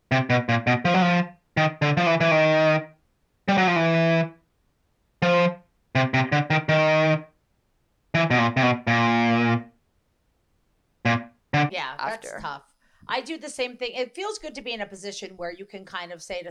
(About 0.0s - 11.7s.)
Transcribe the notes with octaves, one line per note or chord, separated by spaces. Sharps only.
C3
B2
A#2
B2
F3
F#3
F3
D#3
D3
F3
E3
E3
D#3
G3
F#3
F3
E3
F3
C3
C3
D3
D#3
D#3
E3
B2
A#2
C3
B2
A#2
A#2
D3